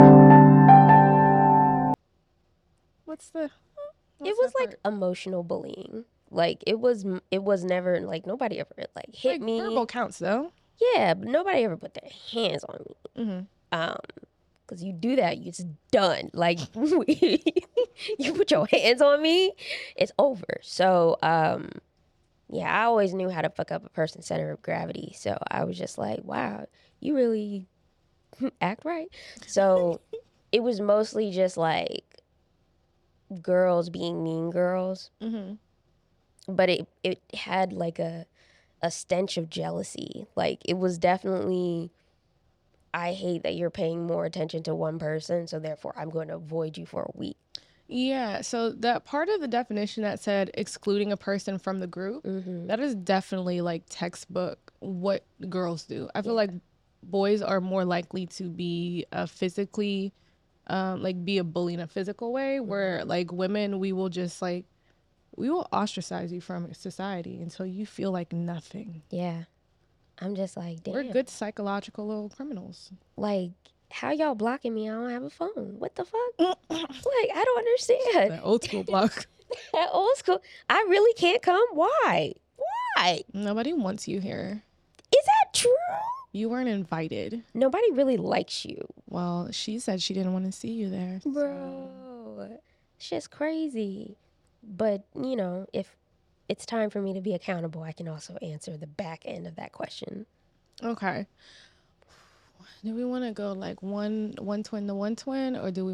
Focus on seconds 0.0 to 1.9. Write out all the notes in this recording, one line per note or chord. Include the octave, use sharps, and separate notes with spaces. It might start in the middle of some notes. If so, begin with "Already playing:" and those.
Already playing: D3 G3 C4 A5
A5
G5
A5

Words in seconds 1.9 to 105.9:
What's the? It was like part? emotional bullying. Like it was. It was never like nobody ever like hit like me. verbal counts though. Yeah, but nobody ever put their hands on me. Mhm. Um, because you do that, it's done. Like you put your hands on me, it's over. So, um, yeah, I always knew how to fuck up a person's center of gravity. So I was just like, wow, you really act right. So it was mostly just like girls being mean girls, Mhm. but it it had like a a stench of jealousy. Like it was definitely I hate that you're paying more attention to one person, so therefore I'm going to avoid you for a week. Yeah. So that part of the definition that said excluding a person from the group, Mm-hmm. that is definitely like textbook what girls do. I feel like boys are more likely to be uh, physically, um, like be a bully in a physical way, where like women, we will just like, we will ostracize you from society until you feel like nothing. Yeah. I'm just like, damn. We're good psychological little criminals. Like, how y'all blocking me? I don't have a phone. What the fuck? like, I don't understand. That old school block. That old school. I really can't come. Why? Why? Nobody wants you here. Is that true? You weren't invited. Nobody really likes you, Well, she said she didn't want to see you there. so- bro. Shit's crazy. But you know, if it's time for me to be accountable, I can also answer the back end of that question. Okay. Do we want to go like one one twin to one twin, or do we